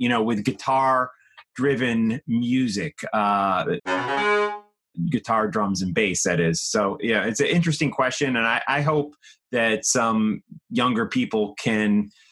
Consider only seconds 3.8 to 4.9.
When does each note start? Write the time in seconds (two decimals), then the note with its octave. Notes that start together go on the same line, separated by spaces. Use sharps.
3.87 F#2
3.97 B2
4.07 C#3
4.17 G#3